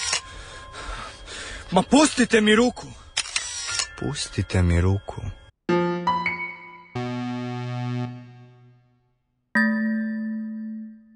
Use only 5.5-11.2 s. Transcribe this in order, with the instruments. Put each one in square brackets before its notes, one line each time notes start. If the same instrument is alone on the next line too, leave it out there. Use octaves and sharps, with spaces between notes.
[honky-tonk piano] F3
B5
C#7
[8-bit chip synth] B2
[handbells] A3 A6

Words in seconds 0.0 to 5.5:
Ma pustite mi ruku. Pustite mi ruku.